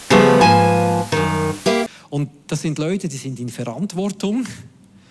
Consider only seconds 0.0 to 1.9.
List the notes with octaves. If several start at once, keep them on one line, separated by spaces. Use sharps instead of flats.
C#3 F3 G3 A3 B3 F#4
G#2 F3 A#3 B4 G#5 A5
F#2 D#3
A#3 E4 G4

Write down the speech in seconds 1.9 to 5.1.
Und das sind Leute, die sind in Verantwortung,